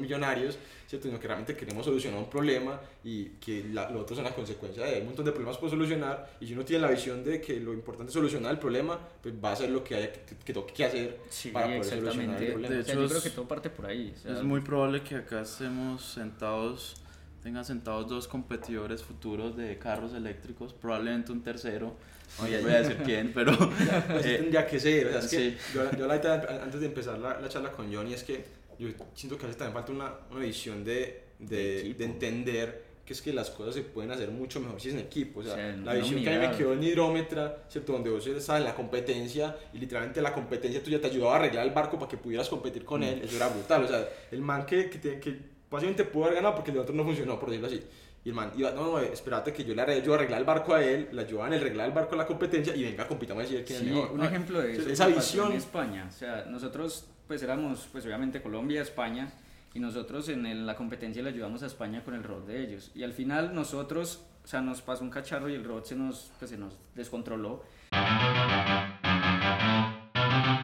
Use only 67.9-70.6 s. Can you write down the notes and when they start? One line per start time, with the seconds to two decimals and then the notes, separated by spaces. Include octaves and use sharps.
67.93 G2
68.06 A2
68.20 B2
68.35 B2
68.49 G2
68.66 G2
69.04 F#2
69.23 F#2
69.41 G2
69.59 A2
70.16 B2
70.30 C3
70.44 C3